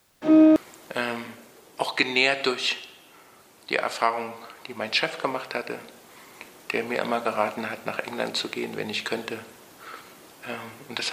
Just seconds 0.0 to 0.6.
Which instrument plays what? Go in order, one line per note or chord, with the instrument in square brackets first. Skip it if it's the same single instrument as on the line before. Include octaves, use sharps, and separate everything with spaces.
[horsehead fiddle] D#4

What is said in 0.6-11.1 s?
Ähm, auch genährt durch die Erfahrung, die mein Chef gemacht hatte, der mir immer geraten hat, nach England zu gehen, wenn ich könnte. Ähm, und das